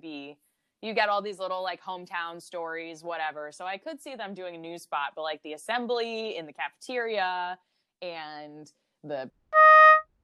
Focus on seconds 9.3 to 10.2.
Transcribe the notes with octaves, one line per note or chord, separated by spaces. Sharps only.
D#5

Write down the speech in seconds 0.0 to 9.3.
be. You get all these little like hometown stories, whatever. So I could see them doing a news spot, but like the assembly in the cafeteria and the